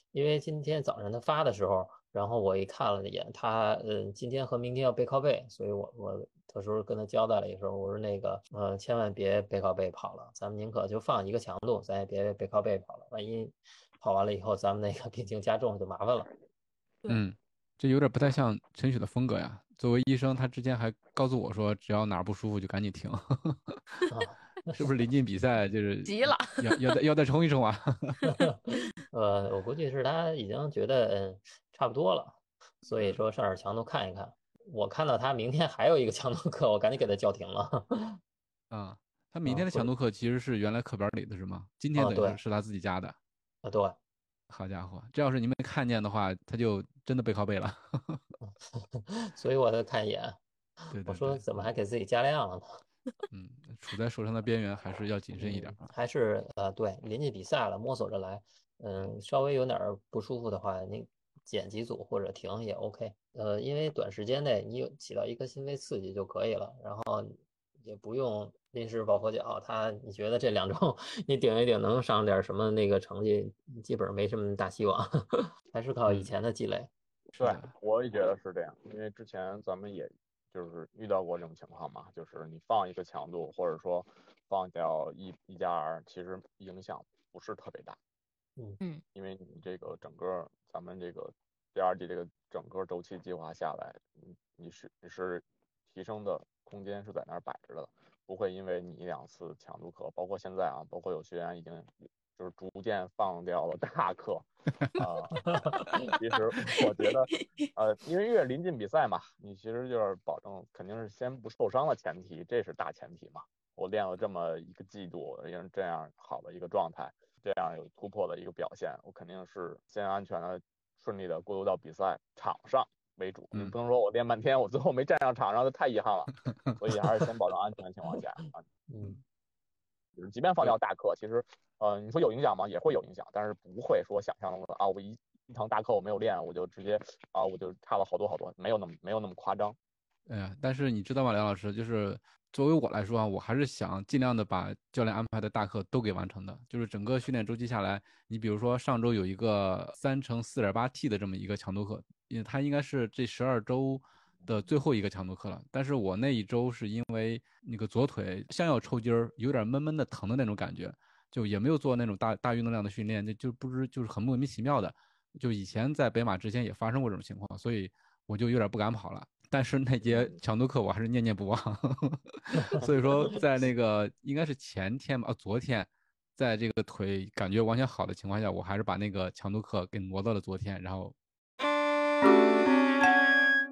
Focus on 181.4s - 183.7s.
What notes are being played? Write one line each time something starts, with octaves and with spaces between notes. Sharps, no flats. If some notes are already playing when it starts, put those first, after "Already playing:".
D4 C6
A3 C#4 F#4 G4 D6
C4 C#4
F#5 A5 G#6